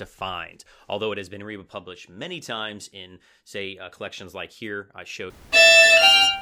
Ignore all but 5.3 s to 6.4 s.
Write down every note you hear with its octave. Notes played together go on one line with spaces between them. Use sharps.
E5 A6
G5 F6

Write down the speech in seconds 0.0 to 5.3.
to Find. Although it has been republished many times in, say, uh, collections like here, I show